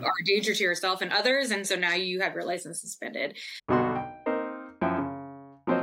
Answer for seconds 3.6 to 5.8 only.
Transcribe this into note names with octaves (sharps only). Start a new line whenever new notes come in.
B1 G2 B2 D3 F#4 C6
G5
A#3 C4 D#4 A#4 C5 D#5
F#2 F3 E4 G5
C#3
F3 F#3 C4 C5 C#5 D#5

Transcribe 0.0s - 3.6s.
are a danger to yourself and others. And so now you have your license suspended.